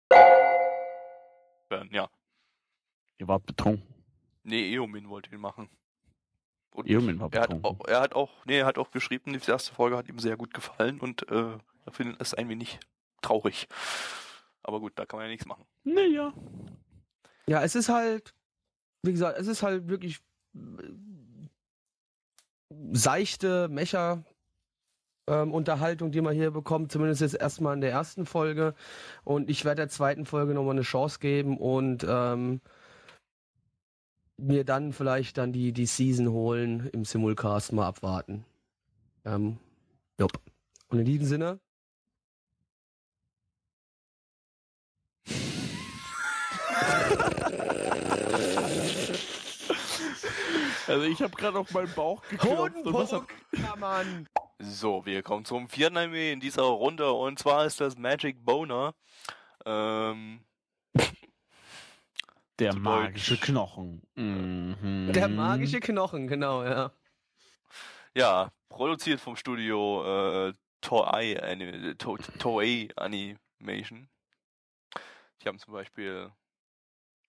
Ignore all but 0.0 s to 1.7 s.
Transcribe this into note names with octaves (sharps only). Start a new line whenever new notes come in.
C5 F5 F#5 G#5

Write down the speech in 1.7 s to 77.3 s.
werden, ja. Ihr wart betrunken. Nee, Eomin wollte ihn machen. Und Eomin war er hat, betrunken. auch, er hat auch, nee, er hat auch geschrieben, die erste Folge hat ihm sehr gut gefallen und äh, er findet es ein wenig traurig. Aber gut, da kann man ja nichts machen. Naja. Ja, es ist halt, wie gesagt, es ist halt wirklich äh, seichte Mecha ähm, Unterhaltung, die man hier bekommt, zumindest jetzt erstmal in der ersten Folge. Und ich werde der zweiten Folge nochmal eine Chance geben und ähm, mir dann vielleicht dann die, die Season holen, im Simulcast mal abwarten. Ähm, jupp. Und in diesem Sinne, Also ich habe gerade auf meinen Bauch geklopft. Mann. So, wir kommen zum vierten Anime in dieser Runde und zwar ist das Magic Boner. Ähm, der magische Deutsch. Knochen. Mhm. Der magische Knochen, genau, ja. ja, produziert vom Studio äh, Toei, Ani- To- Toei Animation. Die haben zum Beispiel